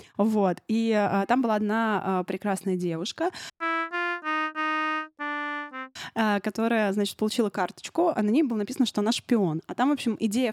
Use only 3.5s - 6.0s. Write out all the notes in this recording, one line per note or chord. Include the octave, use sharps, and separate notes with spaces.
E4
F4
D#4
D#4
D4
C4